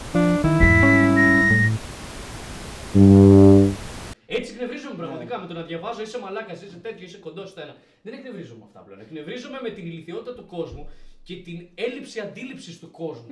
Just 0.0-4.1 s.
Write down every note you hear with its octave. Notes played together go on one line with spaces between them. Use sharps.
F3 D4
D#3 E3 E4
E2 G#2 G3 B6
C#4
A#6
A2
G2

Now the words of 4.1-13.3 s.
Έτσι εκνευρίζομαι πραγματικά με το να διαβάζω είσαι μαλάκας, είσαι τέτοιο, είσαι κοντός ένα. Δεν εκνευρίζομαι με αυτά πλέον. Εκνευρίζομαι με την ηλικιότητα του κόσμου και την έλλειψη αντίληψης του κόσμου.